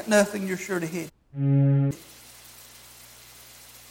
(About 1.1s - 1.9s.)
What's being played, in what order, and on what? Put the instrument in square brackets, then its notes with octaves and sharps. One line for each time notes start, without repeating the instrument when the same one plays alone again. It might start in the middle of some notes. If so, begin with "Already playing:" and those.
[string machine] C#3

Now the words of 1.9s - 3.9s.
it.